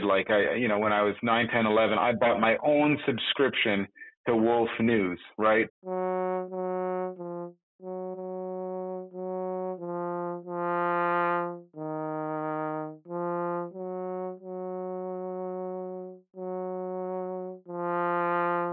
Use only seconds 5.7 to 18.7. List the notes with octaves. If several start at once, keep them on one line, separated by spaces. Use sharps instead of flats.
F#3
F#3
F3
F#3
F#3
F#3
F3
F3
D#3
F3
F#3
F#3
F#3
F3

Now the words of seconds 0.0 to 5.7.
Like I, you know, when I was 9, 10, 11, I bought my own subscription to Wolf News, right?